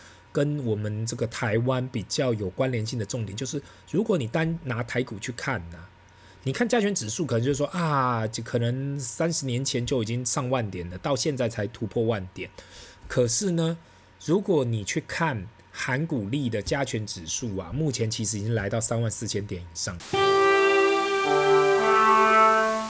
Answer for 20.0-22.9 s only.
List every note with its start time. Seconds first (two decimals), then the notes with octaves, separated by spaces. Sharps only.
20.14 A2 G4
21.25 D3
21.78 A3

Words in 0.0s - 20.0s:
跟我们这个台湾比较有关联性的重点，就是如果你单拿台股去看呢、你看加权指数，可能就是说啊，就可能三十年前就已经上万点了，到现在才突破万点。可是呢，如果你去看含股利的加权指数啊，目前其实已经来到三万四千点以上。